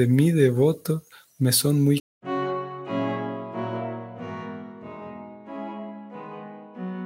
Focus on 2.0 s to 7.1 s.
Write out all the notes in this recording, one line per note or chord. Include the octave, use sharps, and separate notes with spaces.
C#3 F#3 C#4 F#4
A#2 F#3 C#4 E4 G#4
A#2 F#3 A#3 E4
G#2 E3 B3 F#4 A#4
E2 B2 G#3 D#4
G#3 C#4 E4 G#4
D#3 G#3 B3
F#3 B3